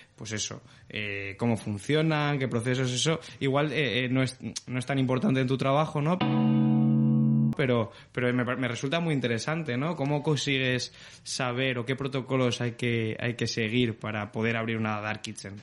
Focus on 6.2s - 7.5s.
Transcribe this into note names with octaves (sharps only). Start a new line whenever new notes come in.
C#3 A3 D#4 B4 C#5 F#5